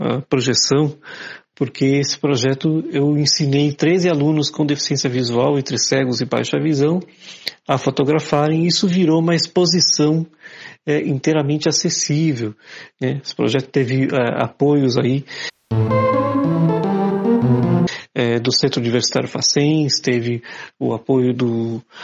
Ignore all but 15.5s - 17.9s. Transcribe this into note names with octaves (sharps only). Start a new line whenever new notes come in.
A2
C5
C#4
E3
A4
G3
A#3
B2
F3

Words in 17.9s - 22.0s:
é, do Centro Universitário Facens, teve o apoio do